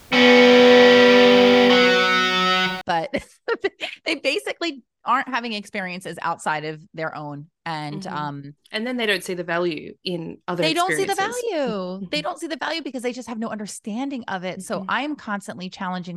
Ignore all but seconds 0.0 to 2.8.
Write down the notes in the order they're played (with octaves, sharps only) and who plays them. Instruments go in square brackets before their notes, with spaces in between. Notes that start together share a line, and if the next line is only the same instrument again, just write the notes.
[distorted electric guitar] G3 C#4 [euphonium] B3
[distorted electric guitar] F#3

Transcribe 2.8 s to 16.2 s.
but they basically aren't having experiences outside of their own and mm-hmm. um and then they don't see the value in other they don't see the value they don't see the value because they just have no understanding of it so mm-hmm. i'm constantly challenging